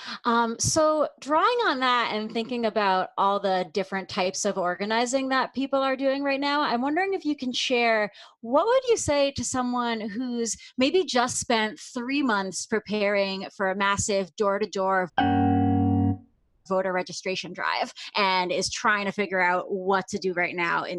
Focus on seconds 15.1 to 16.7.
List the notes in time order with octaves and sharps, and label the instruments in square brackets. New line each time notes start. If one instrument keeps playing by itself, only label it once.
[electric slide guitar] G2 A#3 C#4 F#5 G5